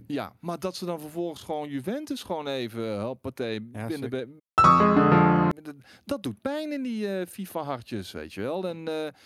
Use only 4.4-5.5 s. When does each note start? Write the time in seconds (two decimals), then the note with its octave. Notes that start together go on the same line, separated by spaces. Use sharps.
4.58 E6
4.64 F2 C#6 D#6
4.80 G#3
4.96 D3
5.12 F3